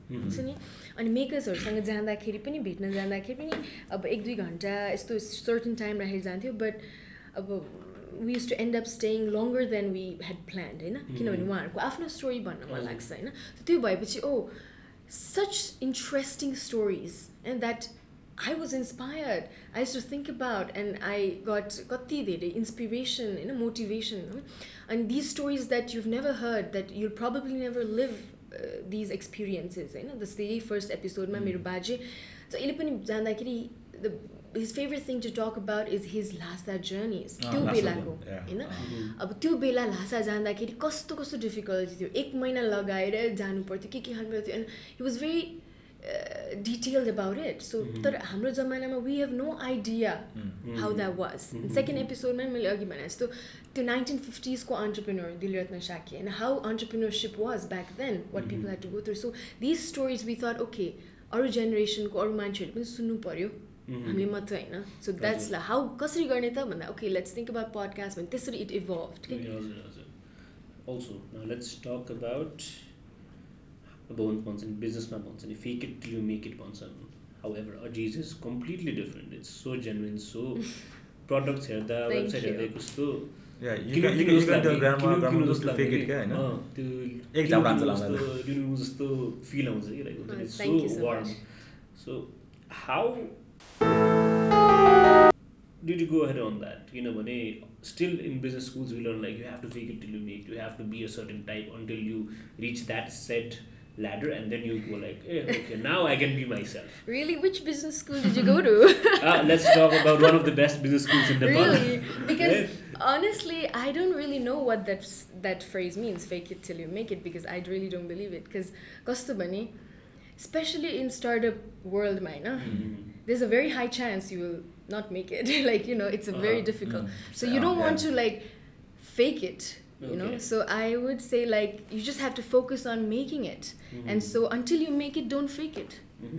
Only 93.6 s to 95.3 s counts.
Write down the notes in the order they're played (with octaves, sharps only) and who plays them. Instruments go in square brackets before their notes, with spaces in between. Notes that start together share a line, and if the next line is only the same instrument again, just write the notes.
[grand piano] A2 E3 A4
G#4
G4
F#4
D#4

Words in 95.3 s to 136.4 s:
Did you go head on that किनभने still in business schools we learn like you have to fake it till you make you have to be a certain type until you reach that set ladder and then you go like eh, okay now i can be myself Really? Which business school did you go to? ah, let's talk about one of the best business schools in Nepal really? Because Right? honestly, I don't really know what that that phrase means. Fake it till you make it. Because I really don't believe it. Because kasto bani, especially in startup world, mina, Mhm. there's a very high chance you will not make it. like you know, it's a very Uh-huh. difficult. Mm. So you don't want to like fake it. You know, Okay. so I would say like you just have to focus on making it, Mhm. and so until you make it, don't fake it. Mhm.